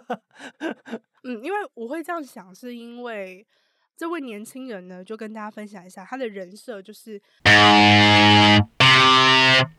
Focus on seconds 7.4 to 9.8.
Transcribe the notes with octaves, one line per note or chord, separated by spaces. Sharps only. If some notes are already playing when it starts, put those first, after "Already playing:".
G#2
C3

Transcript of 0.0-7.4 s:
嗯，因为我会这样想，是因为。这位年轻人呢，就跟大家分享一下他的人设，就是